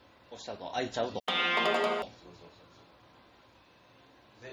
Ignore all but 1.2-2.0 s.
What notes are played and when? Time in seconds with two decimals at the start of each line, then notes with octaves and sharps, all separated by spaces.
1.28 F3 C4
1.57 A#3
1.65 G#3
1.74 F3
1.84 G#3